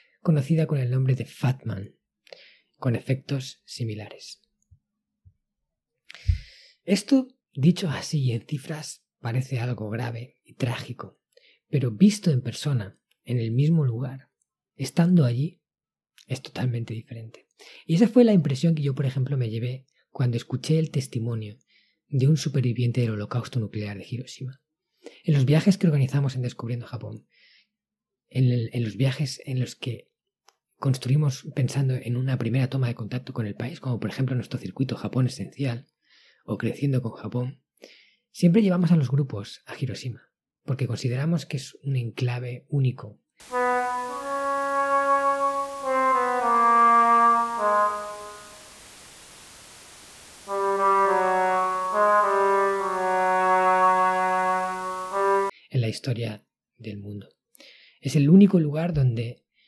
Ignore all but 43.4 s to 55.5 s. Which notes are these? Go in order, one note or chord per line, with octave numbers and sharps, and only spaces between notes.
B3
C#4
C4
B3
A#3
G#3
G3
G3
F#3
G#3
G3
F#3
G3